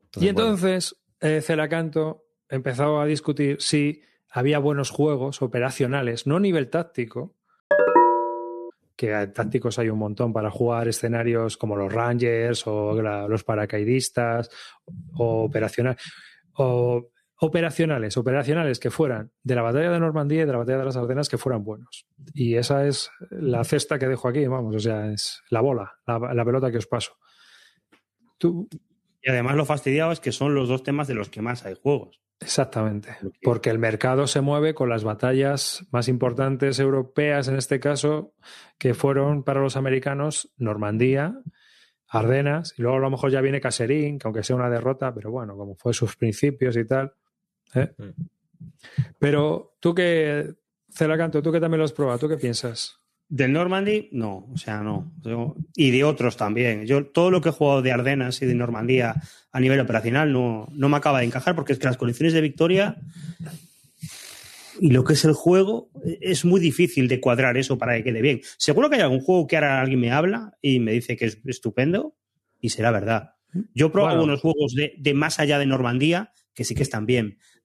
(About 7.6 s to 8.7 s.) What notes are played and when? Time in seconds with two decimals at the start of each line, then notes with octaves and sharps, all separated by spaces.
7.71 D5
7.79 B4
7.87 A#4
7.95 F4